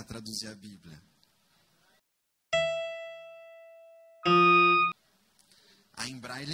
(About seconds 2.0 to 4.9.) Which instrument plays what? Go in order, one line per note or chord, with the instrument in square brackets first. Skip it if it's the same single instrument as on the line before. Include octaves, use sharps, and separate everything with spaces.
[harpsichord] E5
[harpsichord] F3 [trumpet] D#6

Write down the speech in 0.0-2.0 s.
traduzir a Bíblia.